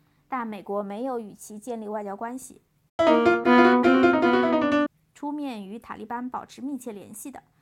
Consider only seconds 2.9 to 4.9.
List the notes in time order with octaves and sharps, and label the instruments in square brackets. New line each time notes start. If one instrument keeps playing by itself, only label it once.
[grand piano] E4
[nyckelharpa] A#3 [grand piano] D#4
[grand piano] F4
[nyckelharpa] B3 [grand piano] F4
[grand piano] F4
F#4
[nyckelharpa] C4 [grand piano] F4
[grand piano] F#4
F4
D#4
[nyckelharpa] B3 [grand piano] F4
[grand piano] F#4
E4
D#4
D4
D4